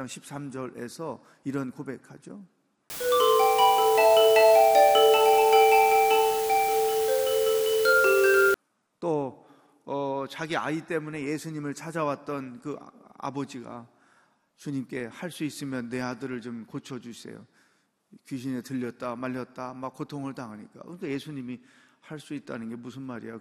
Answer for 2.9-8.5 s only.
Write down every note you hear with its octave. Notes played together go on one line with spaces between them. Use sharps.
B4
D6
A4 C6
G5
G5 B5
A4
E5 A5
A4
E5 A5
G5
D5 G5
A4
A4 A5
G5
A4 A5
A4 G5
G5 A5
A4 G5
A4 A5
A4
G5
A4
A4
C5
A4
A4
A4
C5 F6
G4
G4 G6
F6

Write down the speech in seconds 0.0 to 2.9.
13절에서 이런 고백하죠.